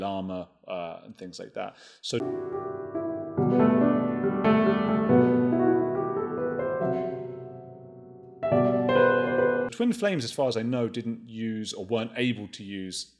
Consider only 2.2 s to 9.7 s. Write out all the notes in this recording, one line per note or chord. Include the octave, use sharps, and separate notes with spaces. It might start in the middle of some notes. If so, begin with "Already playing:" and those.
Already playing: C3 D4 E4 F#4 G4
G4
E4
B2 F#3 G3
B3
A3
D4
G3
A3
G3
A3
B2 F#3 B3
E4
F#4
E4
G4
A4
B4
C5
C3 F#3 E5
E5
B2 G3 D5
C5
B4
C5
B4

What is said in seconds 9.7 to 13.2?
Twin Flames, as far as I know, didn't use or weren't able to use